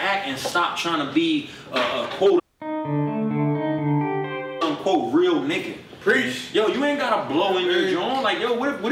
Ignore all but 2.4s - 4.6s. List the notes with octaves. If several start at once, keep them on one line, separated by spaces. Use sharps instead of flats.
D#4
D3
A3
D3
D#4
D3
G4
C5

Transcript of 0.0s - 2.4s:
act and stopped trying to be a, a quote